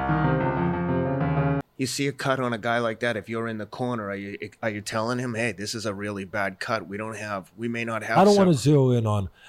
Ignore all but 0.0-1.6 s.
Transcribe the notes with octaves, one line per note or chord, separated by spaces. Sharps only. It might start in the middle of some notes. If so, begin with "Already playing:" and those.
Already playing: C2
D#3
C3
C#2
F2
F2
C3
C#3
D#2
C#3